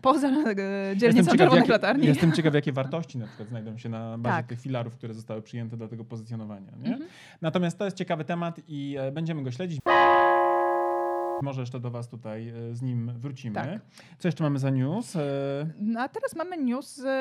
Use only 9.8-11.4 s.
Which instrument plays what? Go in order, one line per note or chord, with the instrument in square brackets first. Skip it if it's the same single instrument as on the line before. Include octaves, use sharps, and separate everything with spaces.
[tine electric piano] F4 C#5 D#5 G#5 B5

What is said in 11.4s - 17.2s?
Może jeszcze do Was tutaj e, z nim wrócimy. Tak. Co jeszcze mamy za news? No, a teraz mamy news,